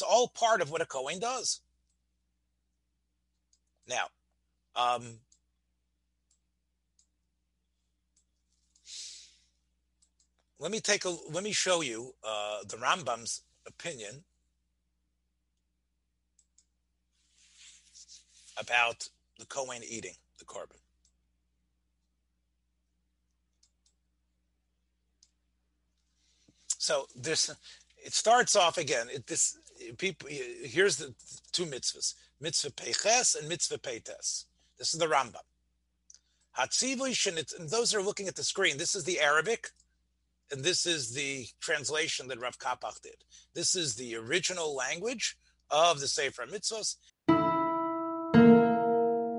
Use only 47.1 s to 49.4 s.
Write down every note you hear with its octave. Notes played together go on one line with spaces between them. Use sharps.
E4
A#3